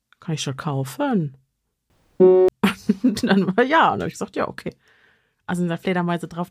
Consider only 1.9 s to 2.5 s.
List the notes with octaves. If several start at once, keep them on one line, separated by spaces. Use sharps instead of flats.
F#3